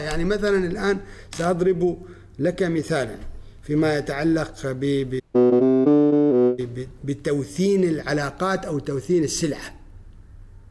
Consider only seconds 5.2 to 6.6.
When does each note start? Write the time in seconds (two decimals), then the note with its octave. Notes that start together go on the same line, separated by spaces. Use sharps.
5.35 B2
5.52 B2
5.61 C3
5.86 D3
6.12 D3
6.31 B2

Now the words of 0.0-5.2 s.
يعني مثلا الآن سأضرب لك مثالا فيما يتعلق